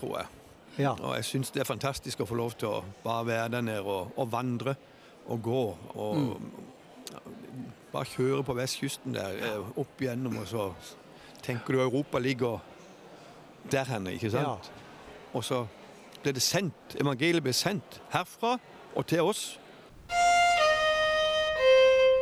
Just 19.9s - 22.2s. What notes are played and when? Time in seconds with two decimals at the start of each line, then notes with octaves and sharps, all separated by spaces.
20.11 F5
20.60 D#5
21.57 C5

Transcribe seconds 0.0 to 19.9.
tror jeg. Ja. Og jeg syns det er fantastisk å få lov til å bare være der nede og, og vandre og gå. Og bare kjøre på vestkysten der, eh, opp igjennom, og så tenker du Europa ligger der henne, ikke sant? Og så ble det sendt, evangeliet ble sendt herfra og til oss.